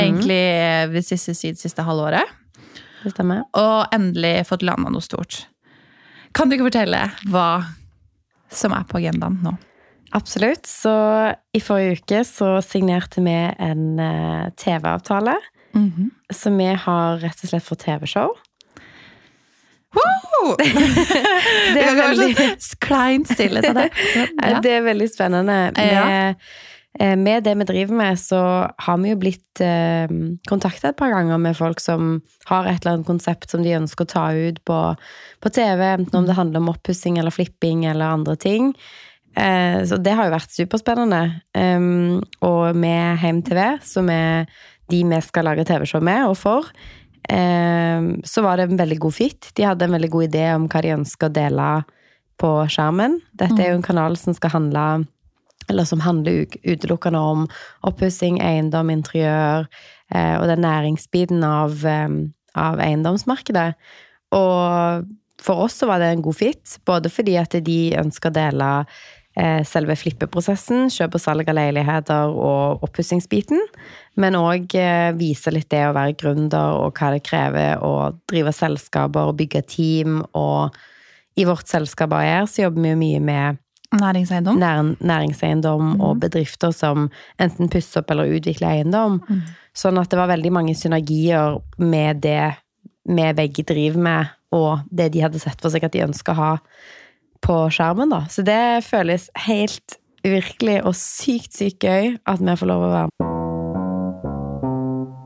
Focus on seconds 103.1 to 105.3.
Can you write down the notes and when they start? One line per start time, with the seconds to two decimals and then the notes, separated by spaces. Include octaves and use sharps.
103.20 E2
103.74 F#2
104.24 C#2
104.63 C3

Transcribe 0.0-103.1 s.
Egentlig ved siste side siste halvåret. Det stemmer. Og endelig fått landa noe stort. Kan du ikke fortelle hva som er på agendaen nå? Absolutt. Så i forrige uke så signerte vi en eh, TV-avtale. Så vi har rett og slett fått TV-show. Wow! Det er veldig, sånn klein stillhet av det. Ja. det er veldig spennende. Ja. Med, eh, det vi driver med, så har vi jo blitt eh, kontakta et par ganger med folk som har et eller annet konsept som de ønsker å ta ut på, på TV, enten om det handler om oppussing eller flipping eller andre ting. Eh, så det har jo vært superspennende. Um, og med Heim TV, som er de vi skal lage TV-show med og for, eh, så var det en veldig god fit. De hadde en veldig god idé om hva de ønsker å dele på skjermen. Dette er jo en kanal som skal handle eller som handler utelukkende om oppussing, eiendom, interiør eh, og den næringsbiten av, eh, av eiendomsmarkedet. Og for oss så var det en god fit, både fordi at de ønsker å dele eh, selve flippeprosessen, kjøp og salg av leiligheter og oppussingsbiten, men òg eh, vise litt det å være gründer og hva det krever å drive selskaper og bygge team. Og i vårt selskap AER så jobber vi jo mye med Næringseiendom. nær, næringseiendom og bedrifter som enten pusser opp eller utvikler eiendom. Sånn at det var veldig mange synergier med det vi begge driver med, og det de hadde sett for seg at de ønska å ha på skjermen. da. Så det føles helt virkelig og sykt, sykt gøy at vi får lov å være